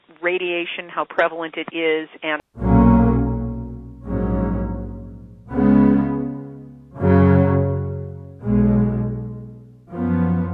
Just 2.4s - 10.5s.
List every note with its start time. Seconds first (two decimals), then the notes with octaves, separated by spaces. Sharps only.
2.57 B1 A#2 F#3 A#3 C#4
4.04 A#1 G#2 F#3 C#4
5.50 C#2 C#3 G#3 B3
6.96 F#2 C#3 F#3
8.43 B1 B2 G#3
9.89 F#2 F3 B3